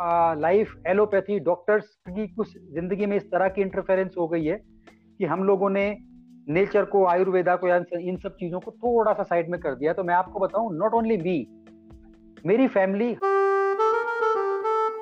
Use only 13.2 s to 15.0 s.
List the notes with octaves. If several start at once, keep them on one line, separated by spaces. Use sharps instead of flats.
G4
A4
A#4
A#4
A4
G4
A4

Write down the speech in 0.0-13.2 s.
लाइफ एलोपैथी डॉक्टर्स की कुछ ज़िंदगी में इस तरह की इंटरफेरेंस हो गई है कि हम लोगों ने नेचर को आयुर्वेदा को या इन सब चीज़ों को थोड़ा सा साइड में कर दिया। तो मैं आपको बताऊँ नॉट ओनली मी मेरी फैमिली